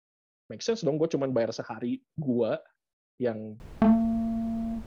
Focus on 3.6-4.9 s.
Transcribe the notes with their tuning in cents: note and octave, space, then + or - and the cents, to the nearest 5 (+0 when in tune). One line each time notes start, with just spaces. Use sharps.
A#3 -45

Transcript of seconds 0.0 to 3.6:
make sense dong gue cuman bayar sehari gue yang